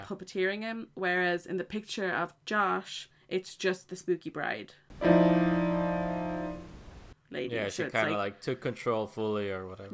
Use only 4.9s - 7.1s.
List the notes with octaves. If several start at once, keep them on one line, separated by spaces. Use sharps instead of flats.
F3 D#4 E4 D5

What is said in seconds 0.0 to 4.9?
puppeteering him. Whereas in the picture of Josh, it's just the spooky bride